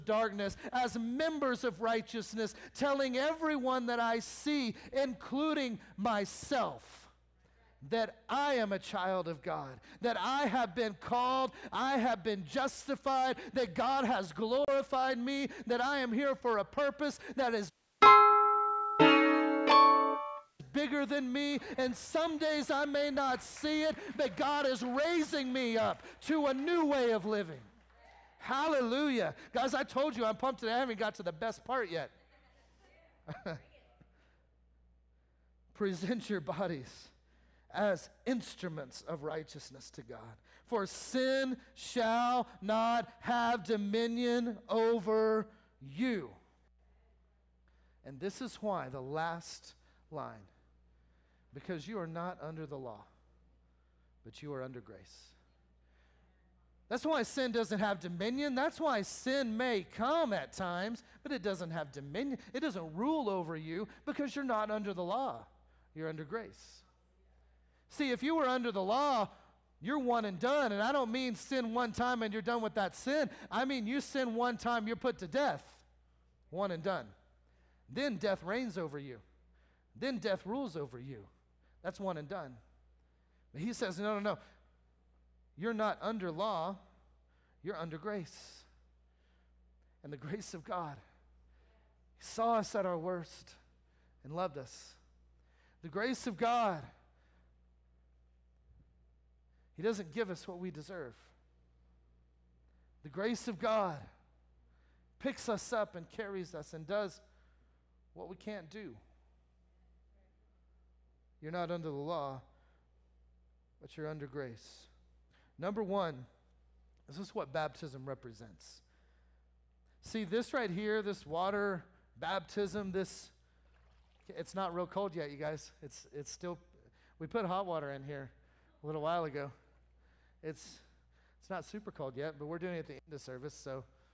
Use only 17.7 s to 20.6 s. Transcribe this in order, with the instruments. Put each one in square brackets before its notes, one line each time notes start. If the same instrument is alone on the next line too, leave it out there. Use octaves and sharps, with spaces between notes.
[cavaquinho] G#4 C6 [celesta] E6
[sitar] C#4 D#4 A4
[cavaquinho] D5 A5 C#6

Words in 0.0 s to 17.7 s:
darkness, as members of righteousness, telling everyone that I see, including myself, that I am a child of God, that I have been called, I have been justified, that God has glorified me, that I am here for a purpose that is